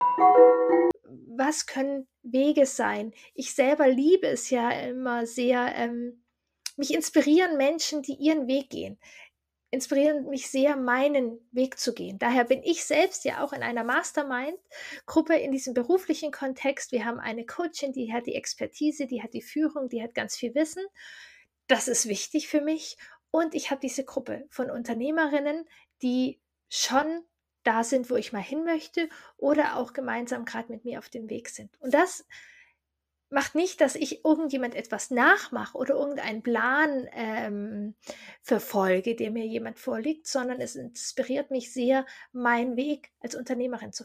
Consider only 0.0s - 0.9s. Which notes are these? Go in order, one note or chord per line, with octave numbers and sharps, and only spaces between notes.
B5
E4 G#4 F#5 C#6
E4 B4
E4 F4 G5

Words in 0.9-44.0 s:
was können Wege sein. Ich selber liebe es ja immer sehr. Ähm, mich inspirieren Menschen, die ihren Weg gehen inspirieren mich sehr, meinen Weg zu gehen. Daher bin ich selbst ja auch in einer Mastermind-Gruppe in diesem beruflichen Kontext. Wir haben eine Coachin, die hat die Expertise, die hat die Führung, die hat ganz viel Wissen. Das ist wichtig für mich. Und ich habe diese Gruppe von Unternehmerinnen, die schon da sind, wo ich mal hin möchte oder auch gemeinsam gerade mit mir auf dem Weg sind. Und das macht nicht, dass ich irgendjemand etwas nachmache oder irgendeinen Plan ähm, verfolge, der mir jemand vorliegt, sondern es inspiriert mich sehr, meinen Weg als Unternehmerin zu